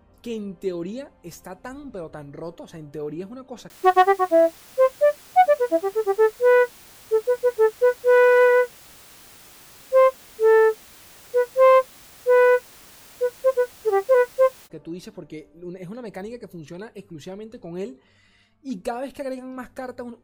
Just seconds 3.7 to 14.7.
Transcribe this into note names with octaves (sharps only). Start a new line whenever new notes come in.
F#4
F#4
G4
F#4
E4
C5
D5
F#5
D5
B4
E4
G4
A4
G4
A4
B4
A4
B4
B4
A4
B4
B4
C5
A4
B4
C5
B4
B4
C5
B4
A4
G4
C5
B4
C5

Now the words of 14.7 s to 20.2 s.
que tú dices porque es una mecánica que funciona exclusivamente con él y cada vez que agregan más cartas,